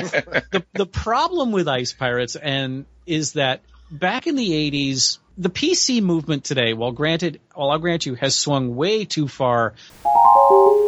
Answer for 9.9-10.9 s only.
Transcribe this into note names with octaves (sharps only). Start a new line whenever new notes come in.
F5 G#5
G5 A#5
G#5 C6
C#5
G4
G#4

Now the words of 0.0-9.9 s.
the problem with Ice Pirates and is that back in the '80s, the PC movement today, while granted, while I'll grant you, has swung way too far